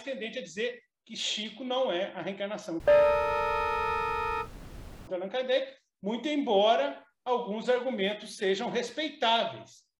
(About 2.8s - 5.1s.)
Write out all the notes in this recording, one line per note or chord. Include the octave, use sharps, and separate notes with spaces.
A4 A#4 D5 D#6